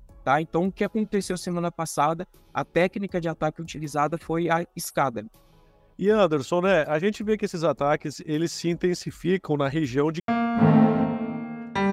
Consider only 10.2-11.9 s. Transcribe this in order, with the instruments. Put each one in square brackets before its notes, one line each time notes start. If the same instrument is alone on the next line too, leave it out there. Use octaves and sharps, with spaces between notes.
[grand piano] A#3
[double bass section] D#3 A3 C4
[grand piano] G3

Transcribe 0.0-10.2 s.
Tá? Então, o que aconteceu semana passada, a técnica de ataque utilizada foi a SCADA. E Anderson, né, a gente vê que esses ataques eles se intensificam na região de